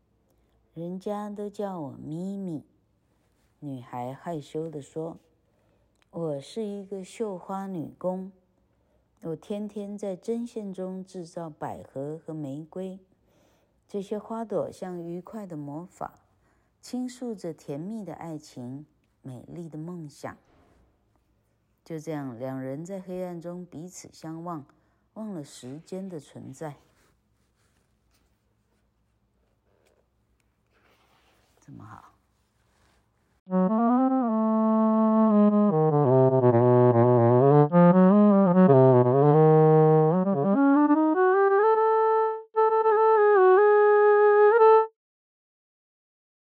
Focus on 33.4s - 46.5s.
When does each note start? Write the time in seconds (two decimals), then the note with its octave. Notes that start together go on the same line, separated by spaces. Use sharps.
33.49 F#3
33.69 A3
33.79 A#3
33.89 B3
33.98 C4
34.09 C4
34.22 A#3
34.29 A3
35.30 G#3
35.50 G#3
35.71 D#3
35.91 D3
36.05 B2
36.11 C3
36.30 C3
36.41 B2
36.52 A#2
36.62 B2
36.92 A#2
37.05 B2
37.19 A#2
37.32 B2
37.42 C#3
37.52 D3
37.72 F3
37.92 F#3
38.12 G#3
38.33 G3
38.46 F3
38.53 F#3
38.68 C#3
38.73 C3
38.93 B2
39.04 B2
39.14 C#3
39.23 D3
39.34 D#3
40.14 F#3
40.25 G3
40.35 C#3
40.44 G3
40.55 C#4
40.75 D4
40.88 D4
40.95 D#4
41.15 F#4
41.35 G4
41.49 G4
41.58 G#4
41.63 A4
41.76 A4
42.56 A4
42.70 A4
42.83 A4
42.91 G#4
42.96 A4
43.17 G#4
43.38 F#4
43.58 G#4
44.52 A#4
44.58 A4